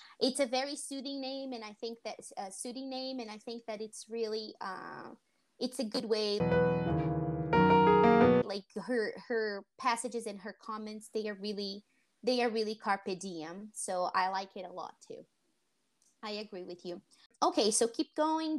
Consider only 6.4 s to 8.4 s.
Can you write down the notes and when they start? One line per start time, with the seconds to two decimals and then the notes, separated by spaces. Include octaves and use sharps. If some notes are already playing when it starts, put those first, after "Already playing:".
Already playing: E2 B2 F#3 B4
6.51 B4
6.86 D#2 C#3 E3
7.53 F#2 D#3 F#3 A#4
7.70 A#4
7.87 G#4
8.03 A#3
8.21 B2 F#3 B3